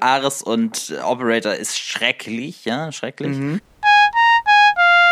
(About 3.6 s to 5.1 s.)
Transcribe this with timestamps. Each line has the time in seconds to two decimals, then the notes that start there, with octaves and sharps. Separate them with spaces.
3.84 G#5
4.15 A#5
4.47 G#5
4.78 F5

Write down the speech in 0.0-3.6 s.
Ares und Operator ist schrecklich, ja, schrecklich.